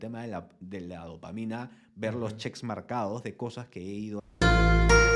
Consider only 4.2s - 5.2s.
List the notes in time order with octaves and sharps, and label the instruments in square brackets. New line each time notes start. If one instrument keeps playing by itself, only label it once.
[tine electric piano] A1 [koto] F4
[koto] A#4